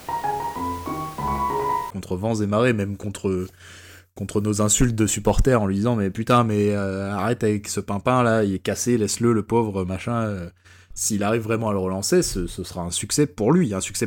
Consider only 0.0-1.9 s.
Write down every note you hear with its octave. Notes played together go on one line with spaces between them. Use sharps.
A#5
C#3 G#5
A#5
F2 B5
D#3 C#6
C#2 B5
C#6
B5
C#3 A#5
B5
A#5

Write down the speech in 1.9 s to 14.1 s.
contre vents et marées, même contre contre nos insultes de supporters en lui disant mais putain mais euh, arrête avec ce pimpin là, il est cassé, laisse-le le pauvre machin. euh. S'il arrive vraiment à le relancer, ce, ce sera un succès pour lui, un succès